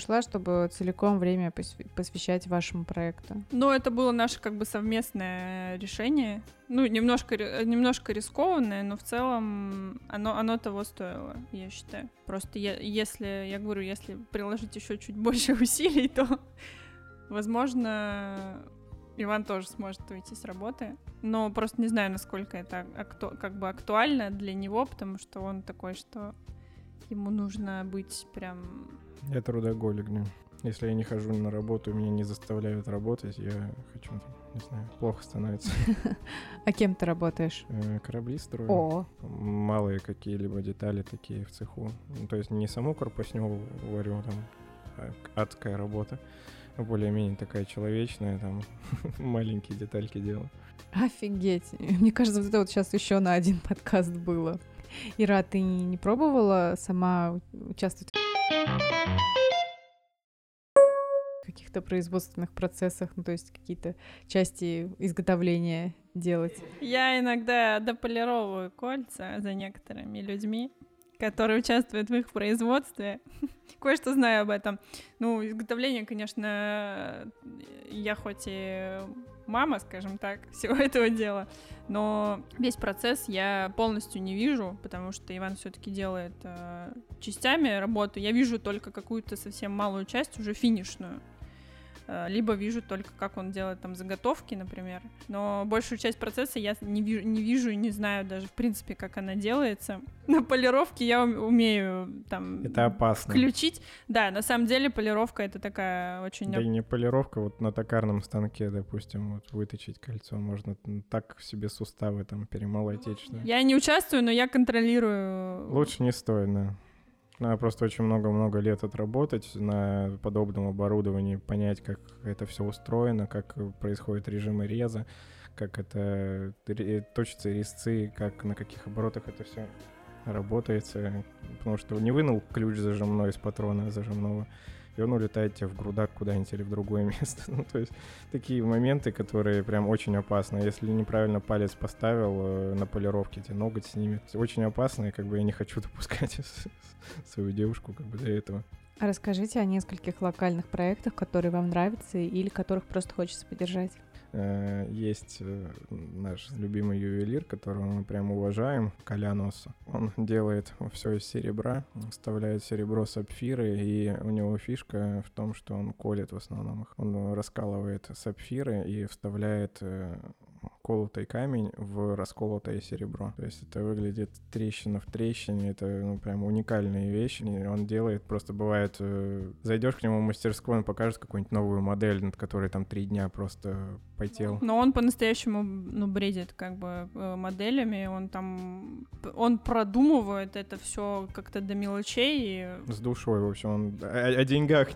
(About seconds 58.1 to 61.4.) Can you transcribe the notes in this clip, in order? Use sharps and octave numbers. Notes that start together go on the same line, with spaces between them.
G#4
G5
D#4
C2
D5
E4
F#2
B5
C5
F5
C#5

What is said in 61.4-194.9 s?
в каких-то производственных процессах, ну, то есть какие-то части изготовления делать? Я иногда дополировываю кольца за некоторыми людьми, которые участвуют в их производстве. Кое-что знаю об этом. Ну, изготовление, конечно, я хоть и мама, скажем так, всего этого дела, но весь процесс я полностью не вижу, потому что Иван все-таки делает э, частями работу. Я вижу только какую-то совсем малую часть, уже финишную. Э, Либо вижу только, как он делает там заготовки, например. Но большую часть процесса я не вижу, не вижу и не знаю даже, в принципе, как она делается. На полировке я ум- умею там Это опасно. включить. Да, на самом деле полировка это такая очень... Да и не полировка, вот на токарном станке, допустим, вот выточить кольцо, можно так себе суставы там перемолотить, что... Я не участвую, но я контролирую. Лучше не стоит, да. Надо просто очень много-много лет отработать на подобном оборудовании, понять, как это все устроено, как происходит режимы реза, как это точатся резцы, как на каких оборотах это все работается. Потому что не вынул ключ зажимной из патрона зажимного, и он улетает тебе в грудак куда-нибудь или в другое место. Ну, то есть такие моменты, которые прям очень опасны. Если неправильно палец поставил э, на полировке, тебе ноготь снимет. Очень опасно, и как бы я не хочу допускать свою девушку как бы до этого. Расскажите о нескольких локальных проектах, которые вам нравятся или которых просто хочется поддержать. Э, Есть э, наш любимый ювелир, которого мы прям уважаем, Колянос. Он делает все из серебра, вставляет серебро, сапфиры, и у него фишка в том, что он колет в основном их. Он раскалывает сапфиры и вставляет э, колотый камень в расколотое серебро. То есть это выглядит трещина в трещине, это ну, прям уникальные вещи. И он делает, просто бывает, э, зайдешь к нему в мастерскую, он покажет какую-нибудь новую модель, над которой там три дня просто потел. Но он по-настоящему, ну, бредит как бы э, моделями, он там, он продумывает это все как-то до мелочей. и С душой, в общем, он о, о деньгах